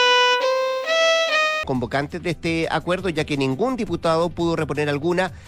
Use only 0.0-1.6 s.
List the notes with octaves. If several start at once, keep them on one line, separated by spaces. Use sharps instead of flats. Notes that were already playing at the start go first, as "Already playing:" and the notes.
Already playing: B4
C5
E5
D#5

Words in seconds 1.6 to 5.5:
convocantes de este acuerdo, ya que ningún diputado pudo reponer alguna